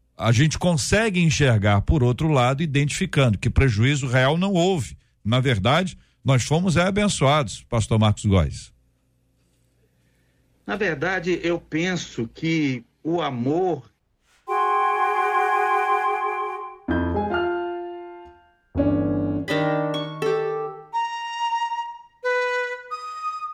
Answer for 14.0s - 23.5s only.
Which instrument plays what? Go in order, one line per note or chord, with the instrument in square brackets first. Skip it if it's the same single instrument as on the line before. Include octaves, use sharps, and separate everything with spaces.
[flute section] F#4 G#4 G5 C6
[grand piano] F2 E4 G6
G#3 G#4 G#5
F4 F5 A5 F6
G1 E3 C#4 D4
[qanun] D#3 D4 D#5 B5
C#6
G4 A4
[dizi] A#5
B4
D#6